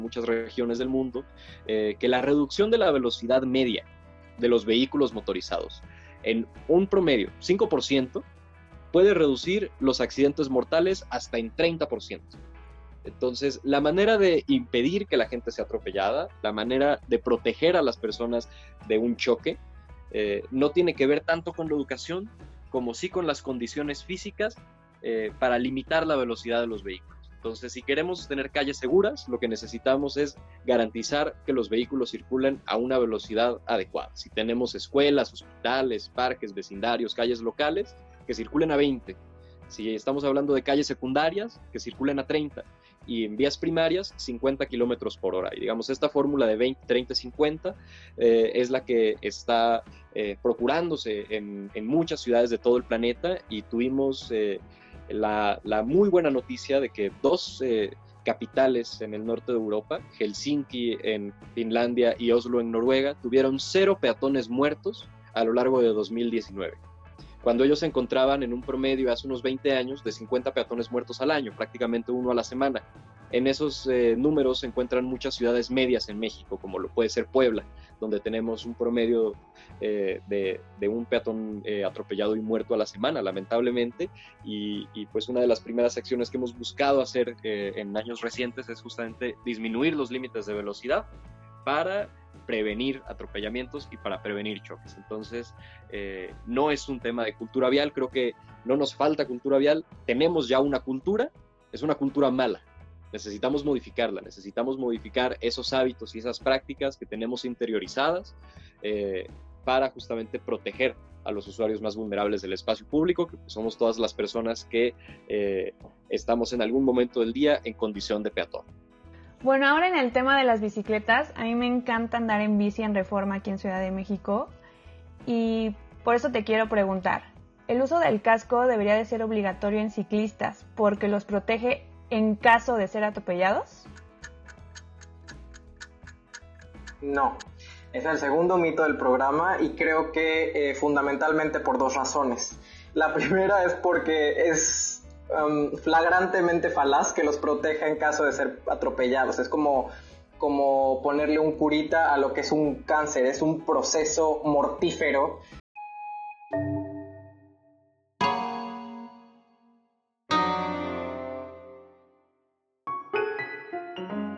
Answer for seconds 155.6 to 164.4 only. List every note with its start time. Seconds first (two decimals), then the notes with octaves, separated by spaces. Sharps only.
155.76 G#5
156.53 G2 C3 D4 E5
158.21 A#3 G#4 C#5 F#5 B5
160.31 F2 F#3 D4 D#4
160.83 C3
162.87 C#6
163.13 G#4 A4 F#6 D#7
163.39 B6
163.73 F4
163.96 F#3 F7
164.10 F#2 G#3